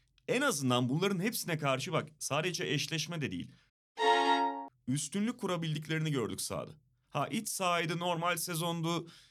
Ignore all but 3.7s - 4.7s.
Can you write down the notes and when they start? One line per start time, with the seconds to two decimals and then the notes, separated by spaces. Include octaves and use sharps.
4.00 C#4 F4 A4 A#5